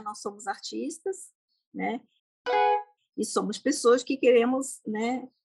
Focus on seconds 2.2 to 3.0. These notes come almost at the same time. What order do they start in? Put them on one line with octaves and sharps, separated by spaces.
B4 F#5 G#4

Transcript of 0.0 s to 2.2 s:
Nós somos artistas, né?